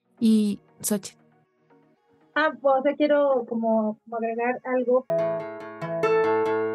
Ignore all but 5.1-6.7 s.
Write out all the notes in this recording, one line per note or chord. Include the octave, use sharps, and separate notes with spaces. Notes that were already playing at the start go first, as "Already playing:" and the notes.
Already playing: E3 G#4
A2
A2
A2
E3
A2 A4
A2
A2